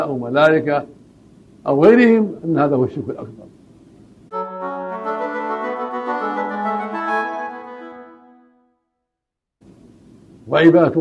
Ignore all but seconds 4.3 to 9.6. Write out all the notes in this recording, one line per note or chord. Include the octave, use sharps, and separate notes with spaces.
F#3 A4
F#3
C#4 F#4
F#3
A3 F#4
D4 A4
D4 B4
A3 B4
F#4 A4
B3 B4
B3 A4
B3 F#4
D4 F#4
G#3 A4
G#3 B4
G#3 D5
A3 E5
A3 F#5
E4 A5
A3 G#5
B3
B3
B3
B3
E4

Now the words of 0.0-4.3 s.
أو ملائكة أو غيرهم أن هذا هو الشرك الأكبر.